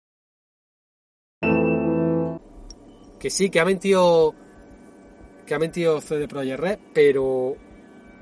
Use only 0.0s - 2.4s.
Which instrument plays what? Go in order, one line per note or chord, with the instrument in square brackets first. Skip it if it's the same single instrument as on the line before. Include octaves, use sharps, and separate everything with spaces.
[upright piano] F2 A3 E7 [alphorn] E3
[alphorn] E3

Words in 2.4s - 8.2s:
Que sí, que ha mentido. Que ha mentido CD Projekt Red, pero.